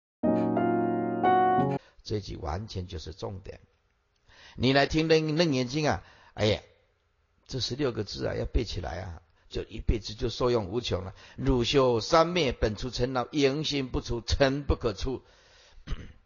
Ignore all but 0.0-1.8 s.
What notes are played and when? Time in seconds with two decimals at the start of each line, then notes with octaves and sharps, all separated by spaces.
0.23 A#2 F#3 C#4 D#4 D#5
0.57 F4 F5
1.23 F#4 F#5
1.58 C#3 F#3 C#4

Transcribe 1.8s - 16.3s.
这句完全就是重点。你来听楞楞严经啊，哎呀，这十六个字啊要背起来啊，就一辈子就受用无穷了。汝修三昧本出尘劳，迎心不出尘不可出。